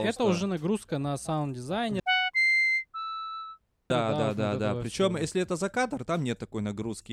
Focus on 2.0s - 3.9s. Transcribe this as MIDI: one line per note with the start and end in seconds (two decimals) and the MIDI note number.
2.06 2.28 78
2.35 2.77 96
2.94 3.51 88